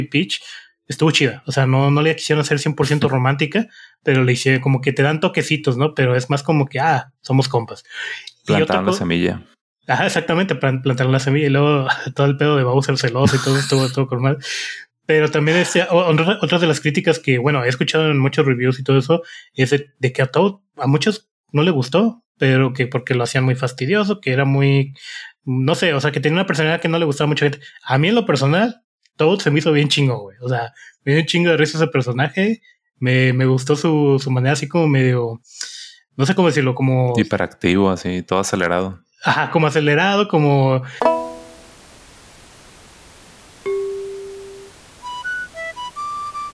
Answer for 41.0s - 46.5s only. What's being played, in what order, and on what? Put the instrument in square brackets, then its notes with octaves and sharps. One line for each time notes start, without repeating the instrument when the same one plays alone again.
[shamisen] B3 E4
[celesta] G4
[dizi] B5
F#6
E5
B5
D6
D6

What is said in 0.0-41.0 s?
Peach estuvo chida. O sea, no, no le quisieron hacer 100% romántica, pero le hicieron como que te dan toquecitos, ¿no? Pero es más como que, ah, somos compas. Plantaron la semilla. Ajá, exactamente, plantaron la semilla y luego todo el pedo de Bowser celoso y todo estuvo todo normal. Pero también este, otra de las críticas que, bueno, he escuchado en muchos reviews y todo eso, es de, que a todo, a muchos no le gustó, pero que porque lo hacían muy fastidioso, que era muy, no sé, o sea, que tenía una personalidad que no le gustaba a mucha gente. A mí en lo personal, todo se me hizo bien chingo, güey. O sea, me dio un chingo de risa ese personaje. Me, me gustó su, su manera así como medio, no sé cómo decirlo, como... Hiperactivo, así, todo acelerado. Ajá, como acelerado, como